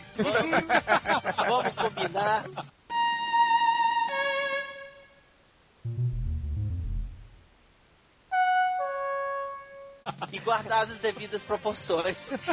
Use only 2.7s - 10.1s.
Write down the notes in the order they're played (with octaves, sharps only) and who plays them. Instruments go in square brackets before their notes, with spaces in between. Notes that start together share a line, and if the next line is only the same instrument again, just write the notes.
[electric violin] A#5
C#5
[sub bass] A#2
B2
E1
D#2
D2
G#2
F2
E1
[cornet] F#5
C#5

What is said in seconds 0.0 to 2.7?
vamos, vamos combinar